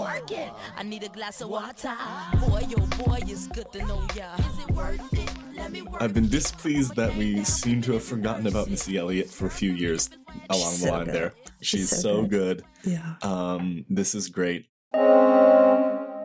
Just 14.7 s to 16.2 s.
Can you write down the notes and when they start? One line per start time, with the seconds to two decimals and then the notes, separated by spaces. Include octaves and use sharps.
14.94 G#3 C4 C#4 D#5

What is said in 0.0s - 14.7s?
Work it. I need a glass of water. Boy, oh boy, it's good to know ya. Is it worth it? Let me work I've been displeased that we seem to have forgotten about Missy Elliott for a few years along the so line good. there. She's, She's so so good. good. Yeah. Um, this is great.